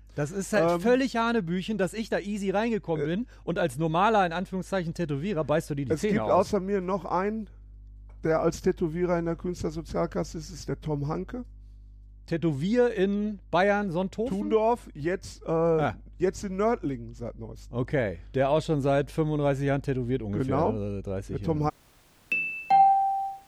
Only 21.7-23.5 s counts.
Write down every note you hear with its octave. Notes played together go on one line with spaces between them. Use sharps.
E7
G5